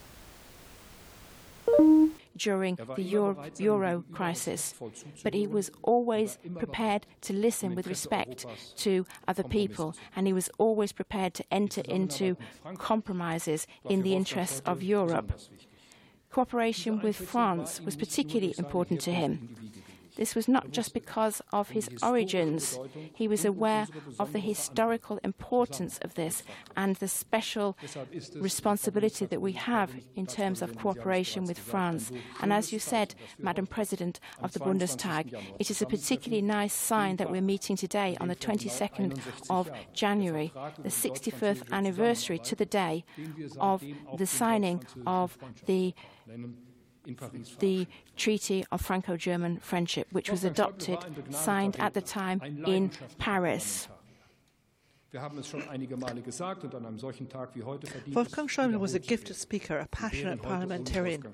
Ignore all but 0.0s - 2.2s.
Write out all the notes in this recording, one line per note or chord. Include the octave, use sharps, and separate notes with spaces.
A#4
D5
D#4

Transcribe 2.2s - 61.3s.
during the Euro, Euro crisis. But he was always prepared to listen with respect to other people, and he was always prepared to enter into compromises in the interests of Europe. Cooperation with France was particularly important to him. This was not just because of his origins. He was aware of the historical importance of this and the special responsibility that we have in terms of cooperation with France. And as you said, Madam President of the Bundestag, it is a particularly nice sign that we're meeting today on the 22nd of January, the 61st anniversary to the day of the signing of the the Treaty of Franco German Friendship, which was adopted, signed at the time in Paris. Wolfgang Schäuble was a gifted speaker, a passionate parliamentarian.